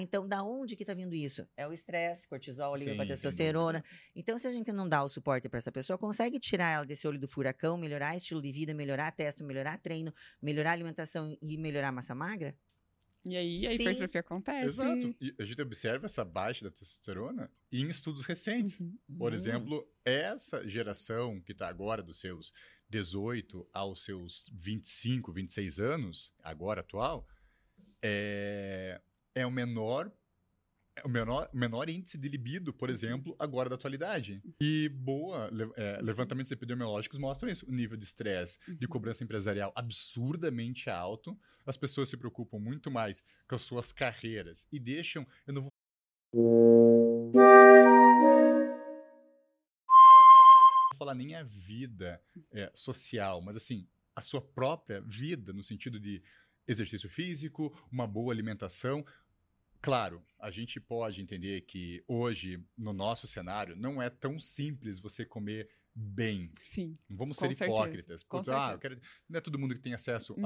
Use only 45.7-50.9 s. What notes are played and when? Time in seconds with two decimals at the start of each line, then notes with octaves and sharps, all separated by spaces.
46.35 A#2
47.35 B3 G4 D#5 D6
47.85 A#5
48.21 D#4 C#5
49.90 C6